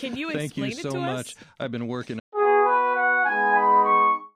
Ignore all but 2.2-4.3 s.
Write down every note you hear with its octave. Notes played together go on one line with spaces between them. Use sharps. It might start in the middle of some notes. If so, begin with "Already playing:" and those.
B3 F#4 G#4
B4
F#5
G#3 B3 D#4 G#5
B5
C#6